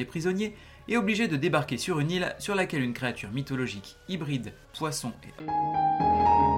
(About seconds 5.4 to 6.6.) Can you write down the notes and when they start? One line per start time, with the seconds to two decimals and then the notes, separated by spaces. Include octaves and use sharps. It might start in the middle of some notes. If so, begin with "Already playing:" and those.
Already playing: D#3
5.48 G#5
5.61 D#3
5.74 G5
6.00 E1 G#5
6.20 G#5
6.25 A#5
6.38 C#3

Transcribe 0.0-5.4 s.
prisonniers, et obligé de débarquer sur une île sur laquelle une créature mythologique hybride, poisson et